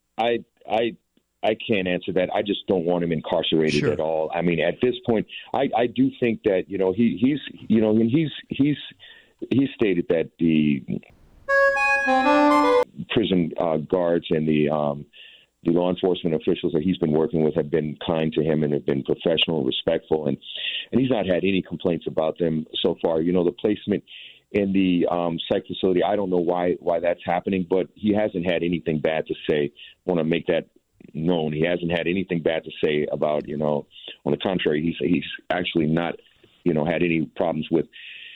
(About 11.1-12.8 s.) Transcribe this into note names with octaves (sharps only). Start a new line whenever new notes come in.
C#5
G#5
C4
D4
C6
B4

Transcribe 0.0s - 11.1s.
I I I can't answer that. I just don't want him incarcerated sure. at all. I mean, at this point, I I do think that you know he he's you know and he's he's he stated that the